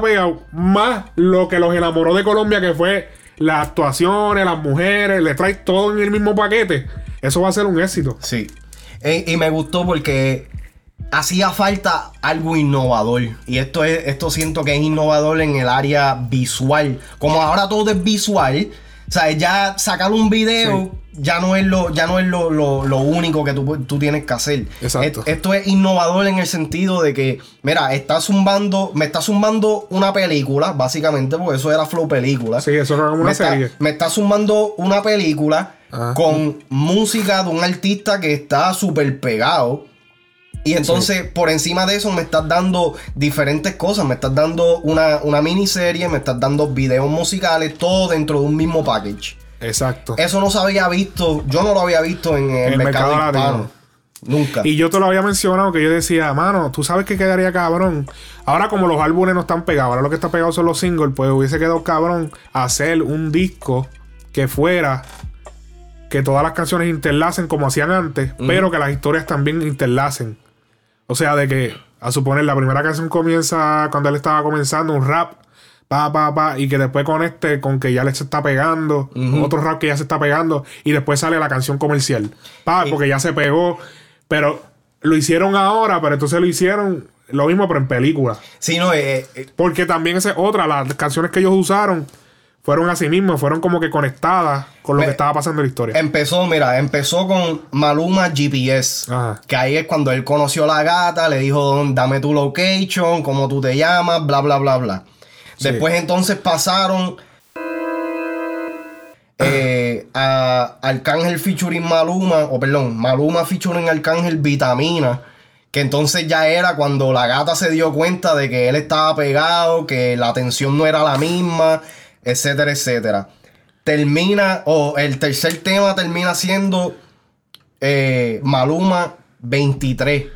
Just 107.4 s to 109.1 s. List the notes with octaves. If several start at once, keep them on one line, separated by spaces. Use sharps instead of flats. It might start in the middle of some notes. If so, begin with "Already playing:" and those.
D#4 E4 B4 C5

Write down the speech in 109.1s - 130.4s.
eh, a Arcángel featuring Maluma, o perdón, Maluma featuring Arcángel Vitamina. Que entonces ya era cuando la gata se dio cuenta de que él estaba pegado, que la atención no era la misma, etcétera, etcétera. Termina, o el tercer tema termina siendo eh, Maluma 23.